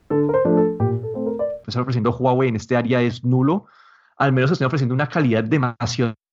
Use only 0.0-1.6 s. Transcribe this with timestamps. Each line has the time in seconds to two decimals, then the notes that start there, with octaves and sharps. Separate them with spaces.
0.10 D3 A4
0.29 A#4
0.34 C5
0.45 F3 A3 D4
0.57 A4
0.80 A#2 G4
1.03 A4
1.14 A3 C4
1.26 A#4
1.39 D5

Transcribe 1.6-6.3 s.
está ofreciendo Huawei en este área es nulo. Al menos está ofreciendo una calidad demasiado